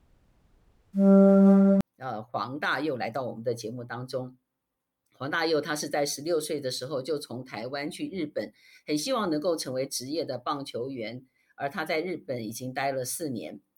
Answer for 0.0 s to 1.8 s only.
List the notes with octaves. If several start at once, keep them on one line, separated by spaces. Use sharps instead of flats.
G3